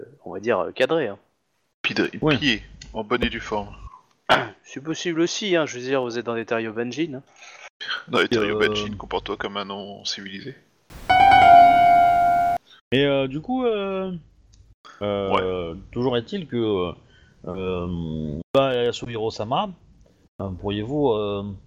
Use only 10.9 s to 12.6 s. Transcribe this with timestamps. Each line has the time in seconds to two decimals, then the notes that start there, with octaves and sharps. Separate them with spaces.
11.10 F#5
11.20 G5
11.31 F#5
11.42 F5